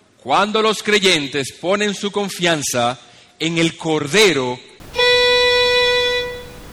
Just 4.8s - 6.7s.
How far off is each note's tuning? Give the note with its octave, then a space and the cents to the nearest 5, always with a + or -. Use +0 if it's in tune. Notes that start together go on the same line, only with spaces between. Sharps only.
B4 -5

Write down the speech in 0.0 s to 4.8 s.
Cuando los creyentes ponen su confianza en el cordero